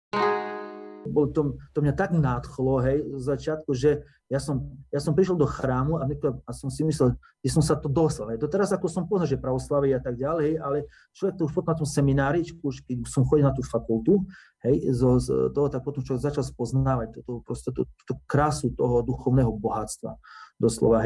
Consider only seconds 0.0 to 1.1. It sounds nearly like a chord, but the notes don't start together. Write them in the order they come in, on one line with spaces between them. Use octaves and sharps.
G#3 D#4 F#4 G#4